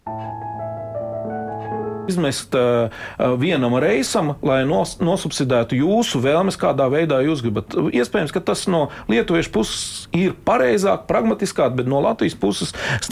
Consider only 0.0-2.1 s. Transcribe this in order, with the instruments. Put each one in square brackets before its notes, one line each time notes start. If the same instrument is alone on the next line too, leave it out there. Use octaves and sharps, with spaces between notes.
[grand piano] A2 A5
G#5
A2
G#5
A2
E5
A2 E5
D5
A2
E5
A3
F#5
A2 G#5
G#5
A3
G#4
A4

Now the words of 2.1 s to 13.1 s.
izmest vienam reisam, lai nos, nosubsidētu jūsu vēlmes, kādā veidā jūs gribat. Iespējams, ka tas no lietuviešu puses ir pareizāk, pragmatiskāk, bet no Latvijas puses es